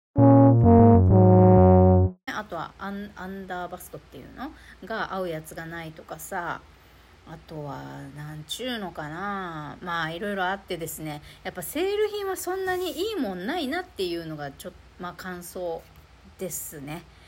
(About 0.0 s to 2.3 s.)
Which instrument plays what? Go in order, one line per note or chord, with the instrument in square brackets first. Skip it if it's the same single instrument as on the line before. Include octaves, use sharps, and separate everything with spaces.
[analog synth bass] A#2 [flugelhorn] C#4
[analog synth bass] F#2 [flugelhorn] A#3
[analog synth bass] G#2
F#2
[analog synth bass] G#2 [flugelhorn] F#3
[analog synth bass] F#2